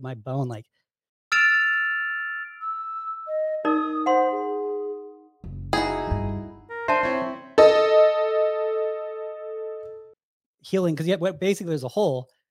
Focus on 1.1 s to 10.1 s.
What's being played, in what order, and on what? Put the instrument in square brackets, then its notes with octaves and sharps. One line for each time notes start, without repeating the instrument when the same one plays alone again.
[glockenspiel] E6 F6 A6 D7 E7 F7
[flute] E6
D#5
[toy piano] D#4 A#4 D5 [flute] D#6
[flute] C5 [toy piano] F#5 C6
[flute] G#4
[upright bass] F#1
[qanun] D#4 E4 F#4 [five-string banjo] G#4
[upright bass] G1 G2
[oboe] A#4
[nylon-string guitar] D4 [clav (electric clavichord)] C5 [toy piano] E5 A5 [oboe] C6
[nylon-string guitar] C4 E4 [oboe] C#5
[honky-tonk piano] A4 D#5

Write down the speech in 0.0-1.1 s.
my bone, like